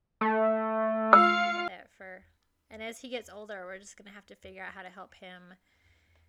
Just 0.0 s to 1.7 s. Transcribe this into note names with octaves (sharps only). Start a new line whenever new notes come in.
A3
F4 F5 E6 C#7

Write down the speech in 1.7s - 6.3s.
it for and as he gets older, we're just gonna have to figure out how to help him